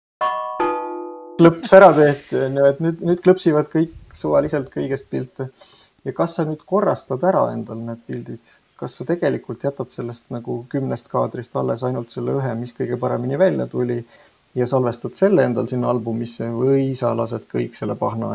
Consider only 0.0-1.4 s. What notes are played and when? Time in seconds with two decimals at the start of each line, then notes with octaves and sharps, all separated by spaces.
0.21 D#5 F#5 B5 C#6 D6
0.60 D#4 F4 B4 G#5 A5 D#6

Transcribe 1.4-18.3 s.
klõps ära tehti, on ju, et nüüd, nüüd klõpsivad kõik suvaliselt kõigest pilte. ja kas sa nüüd korrastad ära endal need pildid kas sa tegelikult jätad sellest nagu kümnest kaadrist alles ainult selle ühe, mis kõige paremini välja tuli ja salvestad selle endal sinna albumisse või sa lased kõik selle pahna